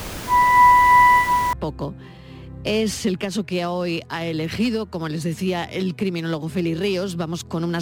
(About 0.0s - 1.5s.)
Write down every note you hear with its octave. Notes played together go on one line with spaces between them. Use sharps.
B5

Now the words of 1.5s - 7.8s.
poco. Es el caso que hoy ha elegido, como les decía, el criminólogo Félix Ríos. Vamos con una